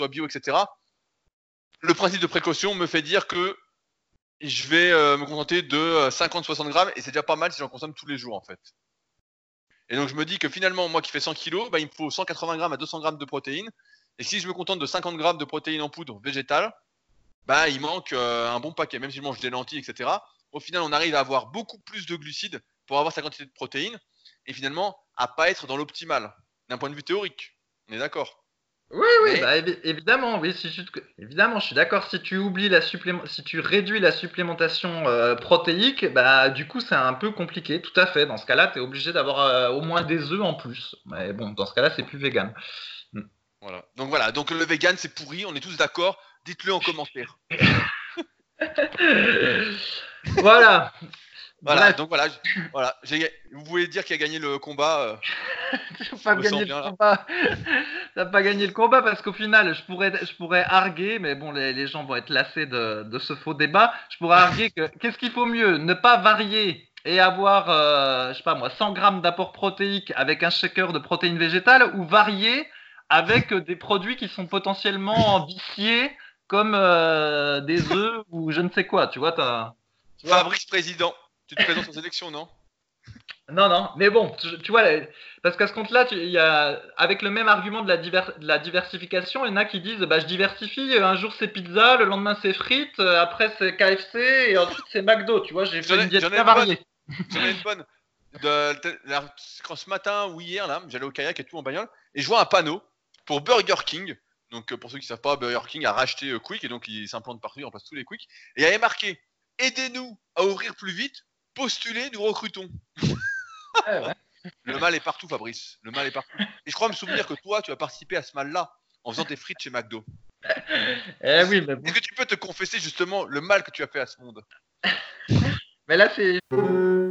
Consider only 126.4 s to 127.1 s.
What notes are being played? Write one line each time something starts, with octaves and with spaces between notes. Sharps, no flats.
C3
G#3
F#3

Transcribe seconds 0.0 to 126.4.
soit bio, etc. Le principe de précaution me fait dire que je vais euh, me contenter de 50-60 grammes et c'est déjà pas mal si j'en consomme tous les jours en fait. Et donc je me dis que finalement, moi qui fais 100 kilos, bah, il me faut 180 grammes à 200 grammes de protéines. Et si je me contente de 50 grammes de protéines en poudre végétale, bah, il manque euh, un bon paquet, même si je mange des lentilles, etc. Au final, on arrive à avoir beaucoup plus de glucides pour avoir sa quantité de protéines et finalement à pas être dans l'optimal d'un point de vue théorique. On est d'accord? Oui, oui, Mais- bah, évi- évidemment, oui, si tu te- évidemment, je suis d'accord. Si tu oublies la supplément, si tu réduis la supplémentation euh, protéique, bah, du coup, c'est un peu compliqué. Tout à fait. Dans ce cas-là, tu es obligé d'avoir euh, au moins des œufs en plus. Mais bon, dans ce cas-là, c'est plus vegan. Voilà. Donc voilà, donc le vegan c'est pourri, on est tous d'accord. Dites-le en commentaire. voilà. Voilà, Bref, donc voilà, Vous voulez dire qui a gagné le combat euh, pas le combat. T'as pas gagné le combat parce qu'au final, je pourrais, je pourrais arguer, mais bon, les, les gens vont être lassés de, de ce faux débat. Je pourrais arguer que qu'est-ce qu'il faut mieux Ne pas varier et avoir, euh, je sais pas moi, 100 grammes d'apport protéique avec un shaker de protéines végétales ou varier avec des produits qui sont potentiellement viciés comme euh, des œufs ou je ne sais quoi. Tu vois, t'as. tu vois Fabrice président. Tu te présentes aux élections, non? Non, non, mais bon, tu, tu vois, parce qu'à ce compte-là, y a, avec le même argument de la, diver- de la diversification, il y en a qui disent bah, je diversifie, un jour c'est pizza, le lendemain c'est frites, après c'est KFC et ensuite c'est McDo, tu vois, j'ai fait ai- une diète très variée. J'en ai une bonne. De, de- la- quand ce matin ou hier, là, j'allais au kayak et tout en bagnole, et je vois un panneau pour Burger King. Donc, euh, pour ceux qui ne savent pas, Burger King a racheté euh, Quick, et donc il s'implantent partout, il remplace tous les Quick. Et il y avait marqué Aidez-nous à ouvrir plus vite, postulez, nous recrutons. Ouais. Le mal est partout, Fabrice. Le mal est partout. Et je crois me souvenir que toi, tu as participé à ce mal-là en faisant tes frites chez McDo. Eh oui, mais bon. Est-ce que tu peux te confesser justement le mal que tu as fait à ce monde? Mais là, c'est,